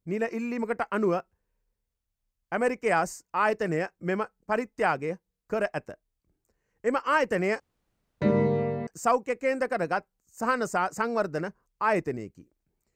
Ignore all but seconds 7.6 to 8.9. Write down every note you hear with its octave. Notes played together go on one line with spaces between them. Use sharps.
D2 G#2 G3 A#3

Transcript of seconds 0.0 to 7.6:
නිල ඉල්ලිමකට අනුව ඇමරිකයාස් ආයතනය මෙම පරිත්‍යාගය කර ඇත. එම ආයතනය